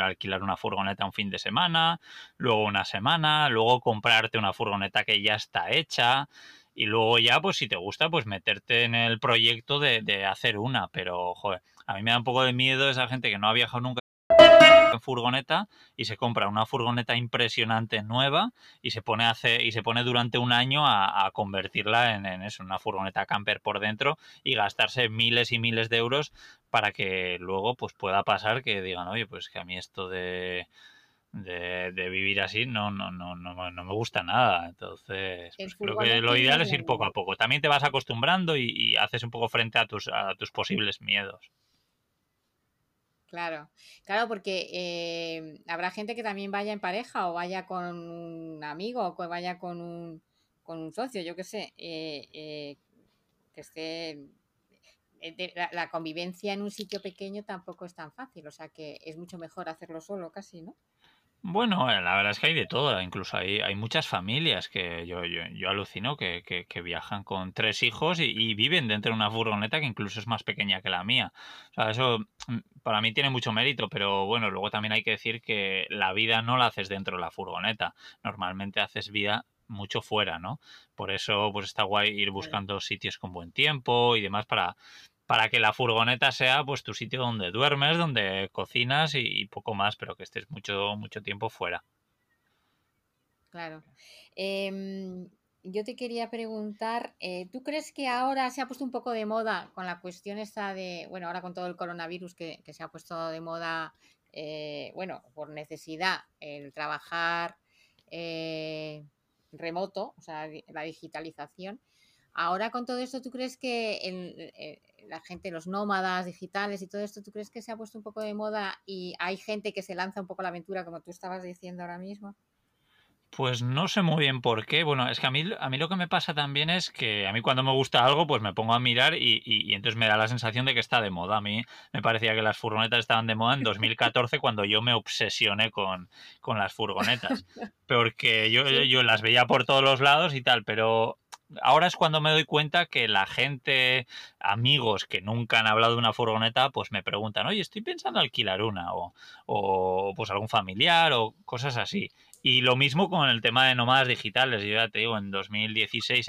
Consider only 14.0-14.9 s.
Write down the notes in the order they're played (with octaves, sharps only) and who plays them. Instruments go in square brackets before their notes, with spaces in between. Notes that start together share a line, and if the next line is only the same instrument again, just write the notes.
[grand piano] E5
[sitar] E4 [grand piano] D#5
[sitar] D#4
[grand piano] E5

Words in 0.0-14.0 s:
alquilar una furgoneta un fin de semana, luego una semana, luego comprarte una furgoneta que ya está hecha y luego ya, pues si te gusta, pues meterte en el proyecto de, de, hacer una. Pero, joder, a mí me da un poco de miedo esa gente que no ha viajado nunca